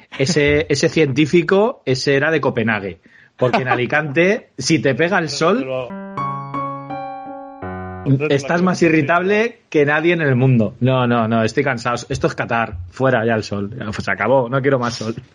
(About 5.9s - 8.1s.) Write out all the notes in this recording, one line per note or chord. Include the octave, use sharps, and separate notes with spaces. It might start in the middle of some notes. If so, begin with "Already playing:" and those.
Already playing: G3
C#3 C#6
C#4 C#6
C#4 G5
C#4
F#2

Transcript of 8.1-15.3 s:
estás más irritable que nadie en el mundo. No, no, no, estoy cansado. Esto es Qatar. Fuera ya el sol. Pues se acabó, no quiero más sol.